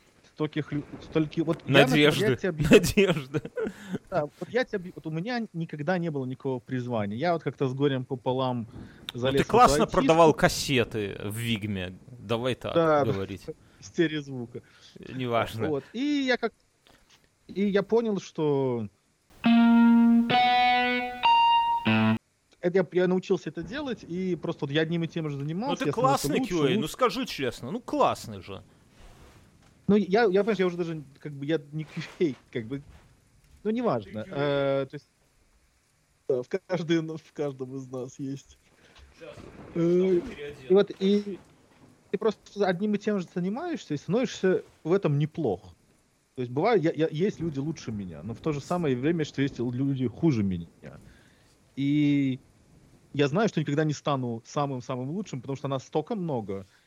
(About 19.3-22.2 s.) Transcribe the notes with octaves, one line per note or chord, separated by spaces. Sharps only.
A#3
B3 F#5
A#5
A2